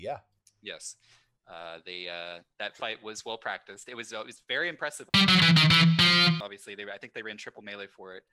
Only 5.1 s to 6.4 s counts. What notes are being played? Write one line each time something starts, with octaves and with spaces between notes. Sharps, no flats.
G3
F#3
E3
D#3
E3
F3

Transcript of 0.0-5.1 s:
Yeah. Yes. Uh, they uh, that fight was well practiced. It was uh, it was very impressive.